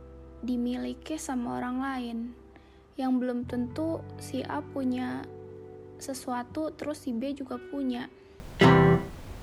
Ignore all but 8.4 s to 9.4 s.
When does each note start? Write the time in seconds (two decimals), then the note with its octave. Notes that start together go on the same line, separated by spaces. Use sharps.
8.61 E2 C3 E3 G3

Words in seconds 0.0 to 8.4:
dimiliki sama orang lain yang belum tentu si A punya sesuatu terus si B juga punya.